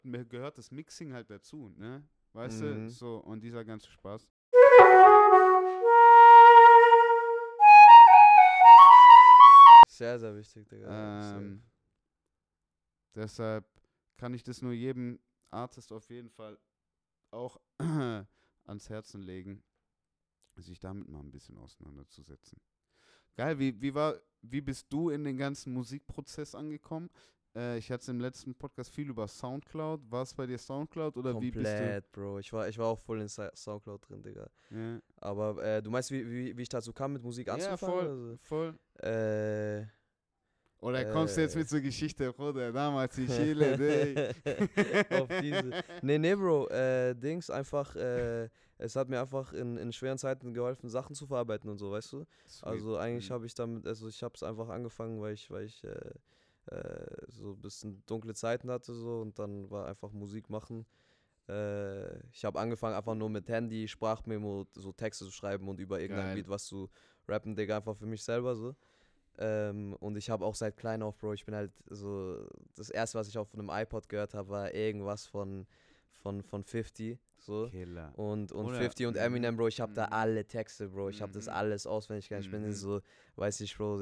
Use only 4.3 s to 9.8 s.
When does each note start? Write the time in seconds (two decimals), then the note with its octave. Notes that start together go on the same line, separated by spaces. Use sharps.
4.53 B4
4.62 C#5
4.70 B4
4.78 F#4
5.04 G#4
5.30 F#4
5.82 A#4
7.60 G#5
7.87 A#5
8.07 F#5
8.13 G#5
8.37 F#5
8.63 A#5
8.78 C#6
8.88 B5
9.08 A#5
9.15 B5
9.40 C#6
9.66 A#5